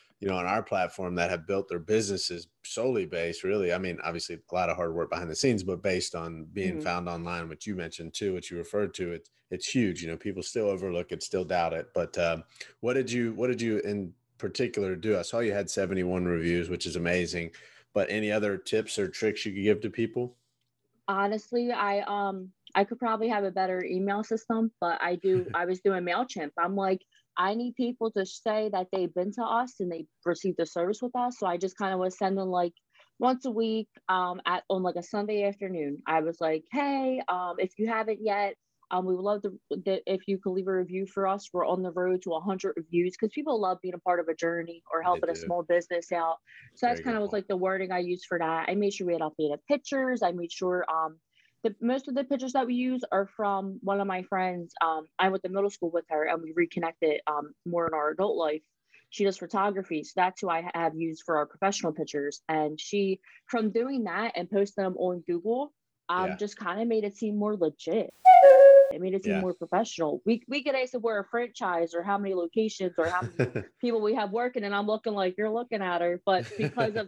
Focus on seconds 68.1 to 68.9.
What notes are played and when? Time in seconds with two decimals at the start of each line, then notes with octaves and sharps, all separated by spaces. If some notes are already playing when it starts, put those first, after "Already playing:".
68.25 F#5
68.34 F5
68.42 C#5
68.50 C5
68.59 C#5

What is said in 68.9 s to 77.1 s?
It made it seem yeah. more professional. We we could ask if we're a franchise or how many locations or how many people we have working, and I'm looking like you're looking at her, but because of